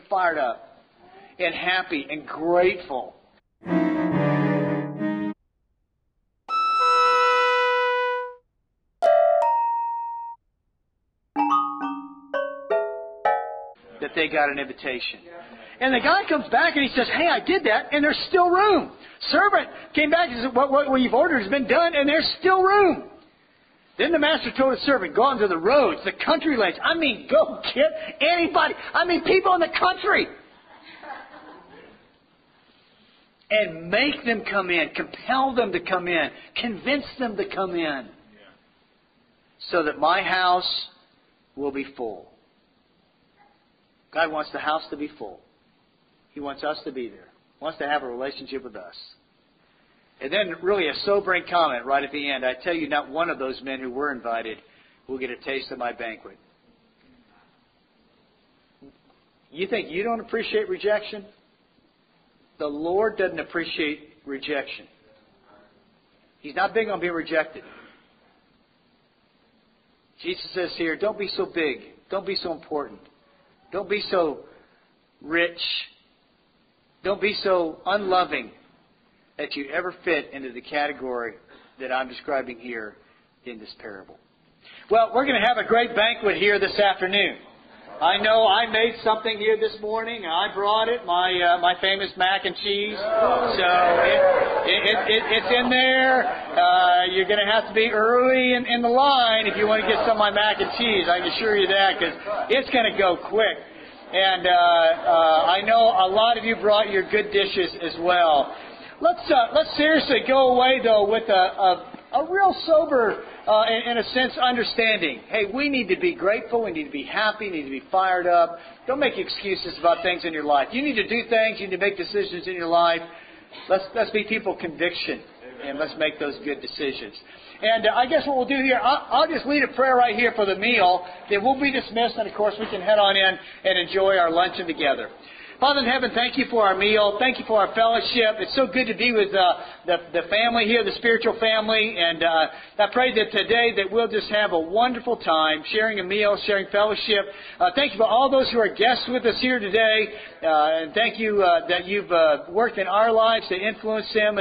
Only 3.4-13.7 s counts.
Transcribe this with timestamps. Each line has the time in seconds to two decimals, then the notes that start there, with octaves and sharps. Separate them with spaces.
3.64 F3 F#3 A#3 C#4 D#4 E4
4.12 D3 F#3 D#4 G#4 B4 D5
5.00 G#3 D#4
6.50 E6
6.81 B4
9.02 D5 E5 F5
9.42 A#5
11.36 D4 G#5 A#5
11.49 B5 C#6 D#6
11.81 C#4 A#5 D6
12.34 C#5 D5 B5 C#6
12.70 G#4 B4 E5 A5
13.25 A#4 C#5 D#5 F5 F#5 G#5